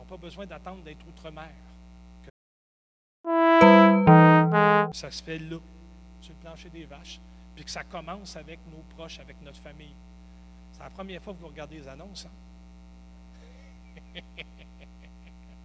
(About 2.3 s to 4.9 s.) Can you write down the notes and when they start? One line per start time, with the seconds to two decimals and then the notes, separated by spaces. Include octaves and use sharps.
3.27 E4
3.61 G3 B4
4.07 E3 D#4
4.53 G#3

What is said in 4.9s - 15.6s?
ça se fait là, sur le plancher des vaches, puis que ça commence avec nos proches, avec notre famille. C'est la première fois que vous regardez les annonces. Hein?